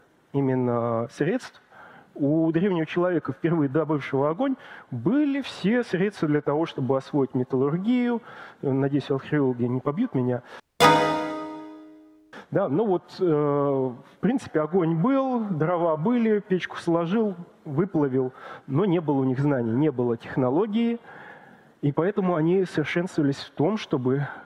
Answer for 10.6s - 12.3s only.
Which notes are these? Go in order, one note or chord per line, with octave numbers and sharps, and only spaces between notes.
D#4 G#4 B4 F5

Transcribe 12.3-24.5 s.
Да, ну вот, э, в принципе, огонь был, дрова были, печку сложил, выплавил, но не было у них знаний, не было технологии, и поэтому они совершенствовались в том, чтобы